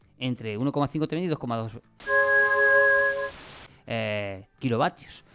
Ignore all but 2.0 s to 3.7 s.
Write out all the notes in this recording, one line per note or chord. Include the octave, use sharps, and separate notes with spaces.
G#4 C#5 C6 G#6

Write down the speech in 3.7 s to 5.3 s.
eh, kilovatios.